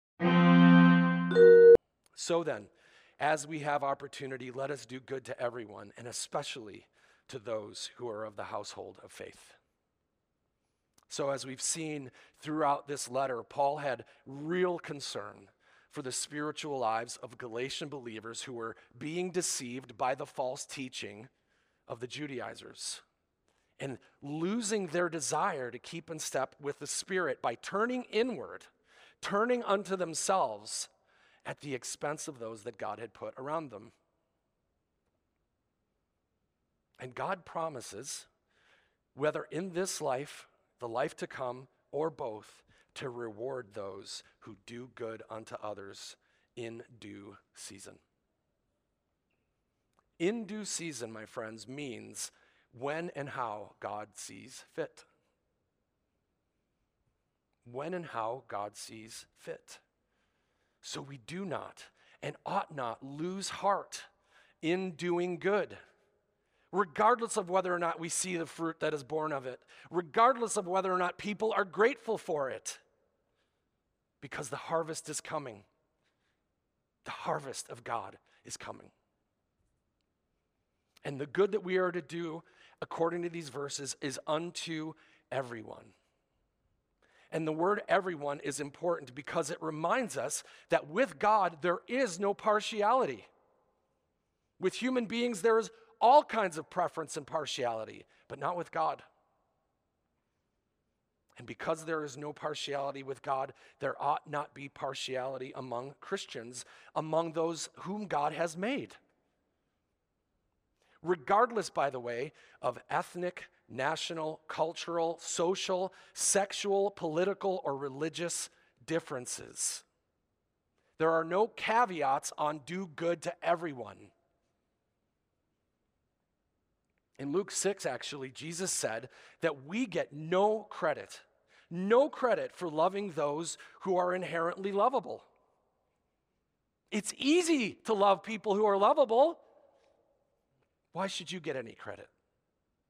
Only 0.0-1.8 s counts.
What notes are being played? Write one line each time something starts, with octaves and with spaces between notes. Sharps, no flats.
F3 C4
F#4 A#4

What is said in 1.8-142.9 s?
So then, as we have opportunity, let us do good to everyone, and especially to those who are of the household of faith. So, as we've seen throughout this letter, Paul had real concern for the spiritual lives of Galatian believers who were being deceived by the false teaching of the Judaizers and losing their desire to keep in step with the Spirit by turning inward, turning unto themselves at the expense of those that God had put around them. And God promises, whether in this life, the life to come, or both, to reward those who do good unto others in due season. In due season, my friends, means when and how God sees fit. When and how God sees fit. So we do not and ought not lose heart in doing good, regardless of whether or not we see the fruit that is born of it, regardless of whether or not people are grateful for it, because the harvest is coming. The harvest of God is coming. And the good that we are to do, according to these verses, is unto everyone. And the word everyone is important because it reminds us that with God, there is no partiality. With human beings, there is all kinds of preference and partiality, but not with God. And because there is no partiality with God, there ought not be partiality among Christians, among those whom God has made regardless, by the way, of ethnic, national, cultural, social, sexual, political, or religious differences. There are no caveats on do good to everyone. In Luke 6, actually, Jesus said that we get no credit, no credit for loving those who are inherently lovable. It's easy to love people who are lovable. Why should you get any credit?